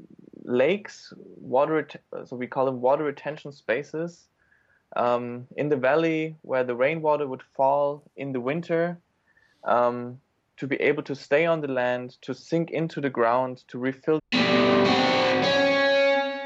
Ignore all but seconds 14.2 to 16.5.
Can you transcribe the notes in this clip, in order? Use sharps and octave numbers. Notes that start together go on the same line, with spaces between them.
B2 G3
C4 F#4
C#4